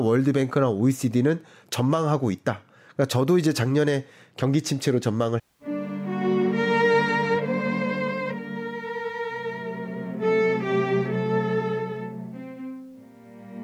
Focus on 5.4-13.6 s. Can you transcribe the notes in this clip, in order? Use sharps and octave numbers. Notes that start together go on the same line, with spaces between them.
D3 G3 A#3 D4
F#4
A#4
C5
A#4
C3 F#3 A3
A4
G4
A4
C4
A#2 G3 A#3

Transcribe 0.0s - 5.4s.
월드뱅크나 OECD는 전망하고 있다. 그러니까 저도 이제 작년에 경기 침체로 전망을